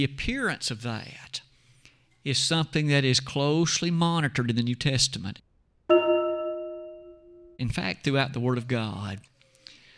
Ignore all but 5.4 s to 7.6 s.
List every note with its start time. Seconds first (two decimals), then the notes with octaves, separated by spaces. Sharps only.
5.89 F4 D#5 E6 F7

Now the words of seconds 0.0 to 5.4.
appearance of that is something that is closely monitored in the New Testament,